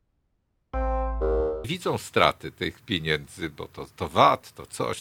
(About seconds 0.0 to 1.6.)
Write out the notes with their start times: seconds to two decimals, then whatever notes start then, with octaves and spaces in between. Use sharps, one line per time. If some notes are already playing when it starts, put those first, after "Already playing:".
0.74 A1 C4
1.21 D#2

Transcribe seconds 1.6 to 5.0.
widzą straty tych pieniędzy, bo to, to VAT, to coś